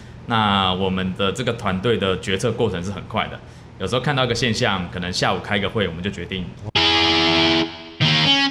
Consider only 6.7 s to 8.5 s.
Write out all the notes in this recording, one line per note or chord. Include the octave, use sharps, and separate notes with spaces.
E4 G#4
D#3 A#3
C#4